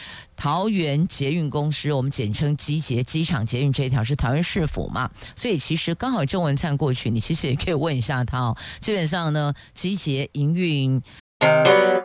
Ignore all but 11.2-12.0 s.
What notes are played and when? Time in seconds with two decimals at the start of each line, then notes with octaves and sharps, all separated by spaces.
11.41 C3 D#3
11.65 F#3 G3 B3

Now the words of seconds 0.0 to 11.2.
桃园捷运公司，我们简称机捷，机场捷运这一条是桃园市府嘛，所以其实刚好郑文灿过去，你其实也可以问一下他哦。基本上呢，机捷营运